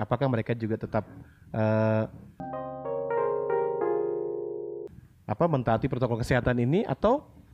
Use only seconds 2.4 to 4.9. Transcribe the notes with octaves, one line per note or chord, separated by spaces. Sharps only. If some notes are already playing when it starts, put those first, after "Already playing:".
Already playing: C#2 C#3 F3 C4 D#5 G5
C5 D#5
A#4 C#5
A#4
G#4 C5
G4 A#4
F4 G#4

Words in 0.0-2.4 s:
Apakah mereka juga tetap uh,